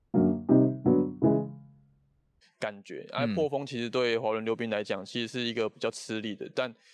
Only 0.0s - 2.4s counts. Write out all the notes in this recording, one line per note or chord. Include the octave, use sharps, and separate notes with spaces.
F#2 D3 F#3 A#3
C3 D#3 G3 C4 D#4
G2 D3 F#3 B3 D4
C#3 E3 G#3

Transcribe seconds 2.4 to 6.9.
感觉，而、破风其实对滑轮溜冰来讲其实是一个比较吃力的，但